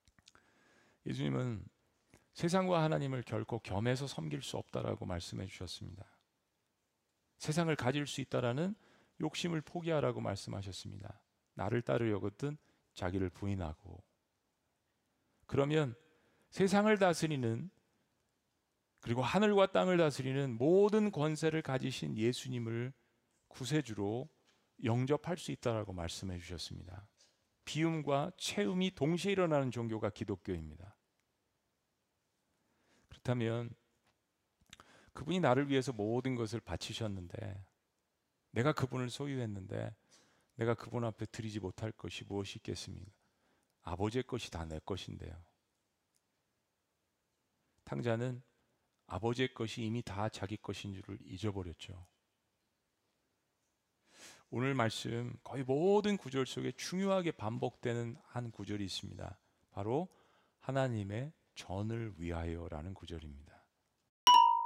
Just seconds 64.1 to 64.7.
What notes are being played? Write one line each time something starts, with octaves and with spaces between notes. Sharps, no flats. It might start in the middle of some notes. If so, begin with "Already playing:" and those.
B5
A#5